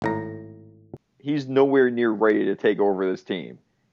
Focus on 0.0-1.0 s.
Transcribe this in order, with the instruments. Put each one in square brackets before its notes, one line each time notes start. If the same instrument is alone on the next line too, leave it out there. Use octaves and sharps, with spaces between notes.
[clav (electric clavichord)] G#1 A2 A#5